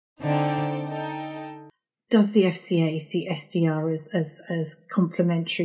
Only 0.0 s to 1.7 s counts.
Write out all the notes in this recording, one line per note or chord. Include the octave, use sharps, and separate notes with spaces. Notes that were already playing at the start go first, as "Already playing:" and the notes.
D3 C4 D#4 A4 D5 G5
D#4 A4 D#5 G5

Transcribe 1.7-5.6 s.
does the FCA see SDR as, as, as complementary?